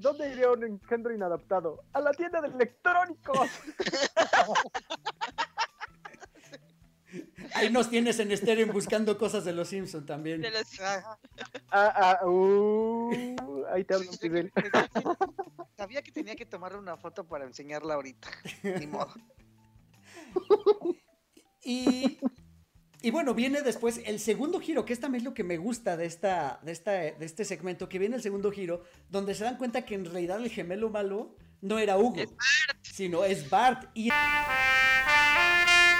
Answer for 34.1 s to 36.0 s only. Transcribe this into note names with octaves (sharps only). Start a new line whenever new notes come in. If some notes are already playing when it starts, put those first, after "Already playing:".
Already playing: D4
C4
D4
F4
F4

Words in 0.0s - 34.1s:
¿dónde iría un engendro inadaptado? A la tienda de electrónicos. Ahí nos tienes en estéreo buscando cosas de los Simpson también. De los- Ajá. Ah, ah, uh, ahí te hablo, Fidel. Sabía que tenía que tomarle una foto para enseñarla ahorita. Ni modo. Y, y bueno, viene después el segundo giro, que es también lo que me gusta de, esta, de, esta, de este segmento, que viene el segundo giro, donde se dan cuenta que en realidad el gemelo malo no era Hugo, Es Bart. sino es Bart. Y